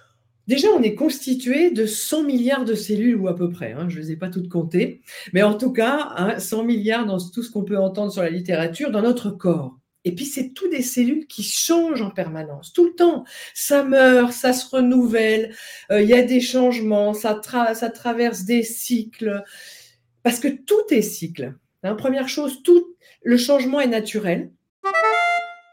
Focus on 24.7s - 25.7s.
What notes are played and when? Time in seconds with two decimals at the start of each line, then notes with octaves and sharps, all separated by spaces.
24.85 G4
24.94 E5
25.03 A4
25.12 F5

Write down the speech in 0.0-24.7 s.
Déjà, on est constitué de 100 milliards de cellules, ou à peu près, hein, je ne les ai pas toutes comptées, mais en tout cas, 100 hein, milliards dans tout ce qu'on peut entendre sur la littérature, dans notre corps. Et puis, c'est tout des cellules qui changent en permanence, tout le temps. Ça meurt, ça se renouvelle, euh, il y a des changements, ça, ça traverse des cycles, parce que tout est cycle. Hein, première chose, tout le changement est naturel.